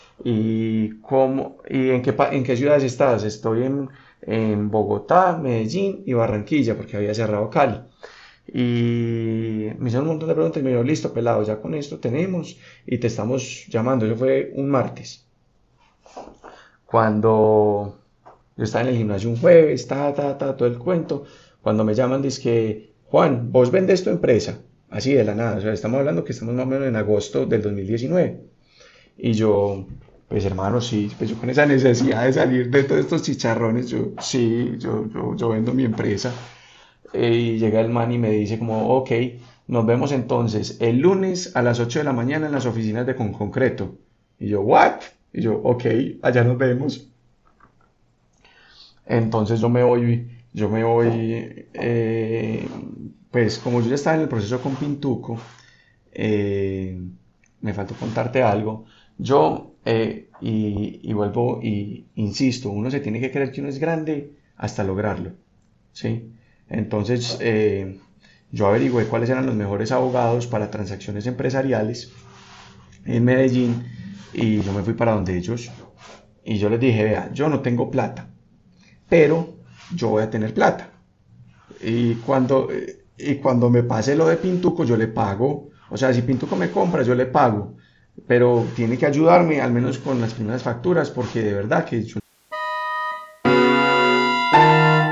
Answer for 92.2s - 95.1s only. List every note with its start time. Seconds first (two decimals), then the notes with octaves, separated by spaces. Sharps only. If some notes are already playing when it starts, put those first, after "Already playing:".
92.52 D#5 B5
93.45 C#3 B3 F#4 F5 B5
94.53 D#3 F4 F#5 A5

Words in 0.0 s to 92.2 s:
¿Y, cómo, y en, qué, en qué ciudades estás? Estoy en, en Bogotá, Medellín y Barranquilla, porque había cerrado Cali. Y me hicieron un montón de preguntas y me dijeron, listo, pelado, ya con esto tenemos y te estamos llamando. Eso fue un martes. Cuando yo estaba en el gimnasio un jueves, ta, ta, ta, todo el cuento. Cuando me llaman, dice que, Juan, vos vendes tu empresa. Así de la nada. O sea, estamos hablando que estamos más o menos en agosto del 2019. Y yo, pues hermano, sí, pues yo con esa necesidad de salir de todos estos chicharrones, yo, sí, yo, yo, yo vendo mi empresa. Eh, y llega el man y me dice como, ok, nos vemos entonces el lunes a las 8 de la mañana en las oficinas de Con Concreto. Y yo, ¿what? Y yo, ok, allá nos vemos. Entonces yo me voy, yo me voy, eh, pues como yo ya estaba en el proceso con Pintuco, eh, me faltó contarte algo. Yo, y, y, vuelvo y insisto, uno se tiene que creer que uno es grande hasta lograrlo, ¿sí? Entonces, eh, yo averigüé cuáles eran los mejores abogados para transacciones empresariales en Medellín y yo me fui para donde ellos y yo les dije, vea, yo no tengo plata, pero yo voy a tener plata. Y cuando, y cuando me pase lo de Pintuco, yo le pago. O sea, si Pintuco me compra, yo le pago. Pero tiene que ayudarme al menos con las primeras facturas, porque de verdad que yo